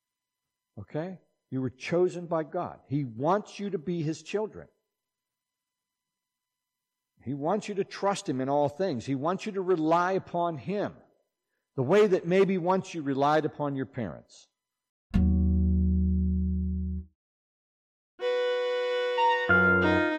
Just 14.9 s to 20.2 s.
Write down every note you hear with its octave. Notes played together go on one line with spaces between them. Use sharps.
D#2 F#3
F#4 B4
A#5
F#2 F4 F5
D#4